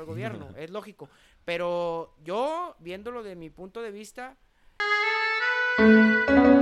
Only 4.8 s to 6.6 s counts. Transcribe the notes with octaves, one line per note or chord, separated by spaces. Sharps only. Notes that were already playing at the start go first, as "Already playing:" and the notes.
Already playing: G#4
A4
B4
A3
C#4
B3
C#4